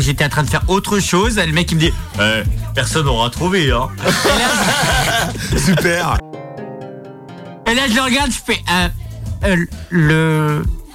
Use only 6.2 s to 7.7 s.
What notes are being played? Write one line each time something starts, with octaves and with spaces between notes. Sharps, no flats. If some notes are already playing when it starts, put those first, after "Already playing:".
Already playing: D#3
C#3 C4
C3 G#3
G3
G3
F3
G3
F3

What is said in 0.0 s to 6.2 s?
j'étais en train de faire autre chose. Le mec il me dit Eh, personne n'aura trouvé hein. Super.